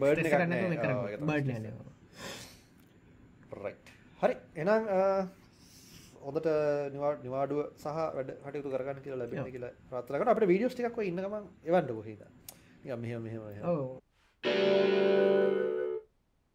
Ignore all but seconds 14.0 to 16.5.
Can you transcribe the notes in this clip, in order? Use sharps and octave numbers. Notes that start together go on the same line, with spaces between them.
G3 F#4 A4 B4 D5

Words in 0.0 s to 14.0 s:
එකක් කරන්න. මේ. රයිට් හරි. එනම් හොදට නිවාඩුව සහ වැඩ කටයුතු කරගන්න කියලා ලැබෙන කියලා කරනවා. අපිට වීඩියෝස් ටිකක් ඔය ඉන්න ගමන් එවන්න කොහේද නිකන් මෙහෙම